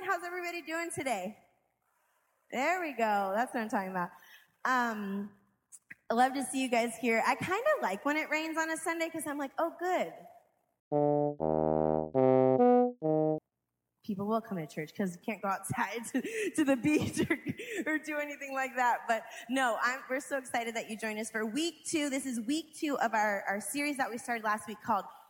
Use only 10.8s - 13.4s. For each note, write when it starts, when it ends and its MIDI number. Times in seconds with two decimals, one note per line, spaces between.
10.92 11.28 50
11.40 12.04 39
12.15 12.58 48
12.59 12.86 59
13.02 13.34 51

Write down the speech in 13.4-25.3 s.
people will come to church because you can't go outside to, to the beach or, or, do anything like that. But no, I'm, we're so excited that you joined us for week two. This is week two of our, our series that we started last week called